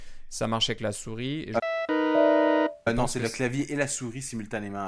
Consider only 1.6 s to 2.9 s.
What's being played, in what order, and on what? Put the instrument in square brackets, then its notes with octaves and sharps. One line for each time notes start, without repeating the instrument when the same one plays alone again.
[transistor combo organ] E5
D#4 A#4 B4
[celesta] D5 E5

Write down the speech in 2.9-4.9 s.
non, c'est le clavier et la souris simultanément.